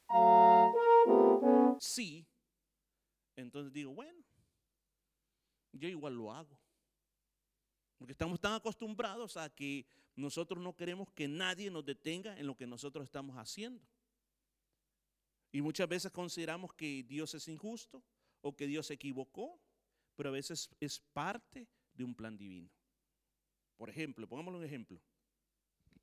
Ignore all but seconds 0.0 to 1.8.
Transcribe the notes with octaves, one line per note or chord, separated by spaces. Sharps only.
F#3 A3 F5 A#5
A#4
A3 B3 C4 F4 G4 A#4
B3 C#4 A4